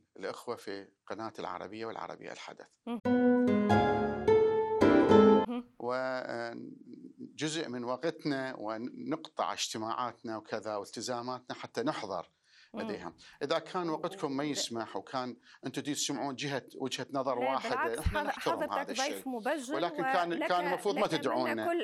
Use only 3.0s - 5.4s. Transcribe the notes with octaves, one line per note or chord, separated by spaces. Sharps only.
B3
G#3
D2 A#2 G#4 F5 G#5
A4
D3 A#3 C4 D4 E4 G4
G#3 C4 A4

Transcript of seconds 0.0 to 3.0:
الإخوة في قناة العربية والعربية الحدث.